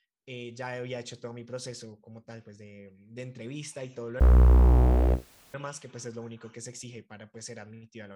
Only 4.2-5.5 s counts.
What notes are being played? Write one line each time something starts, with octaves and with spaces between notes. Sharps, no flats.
B1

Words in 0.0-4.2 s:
eh, ya había hecho todo mi proceso como tal, pues de, entrevista y todo lo